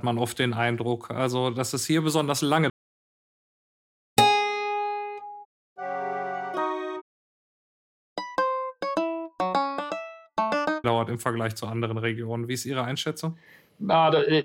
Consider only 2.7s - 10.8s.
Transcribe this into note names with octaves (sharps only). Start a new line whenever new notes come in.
G#4
C#3 F#3 G4 F#5
D#4 F#4 D#5 C#6 D#6
B5
C5
C#5
E4
F#3
C#4
D4
E5
A3
D4
D#4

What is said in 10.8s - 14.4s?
dauert im Vergleich zu anderen Regionen. Wie ist Ihre Einschätzung? Na, äh,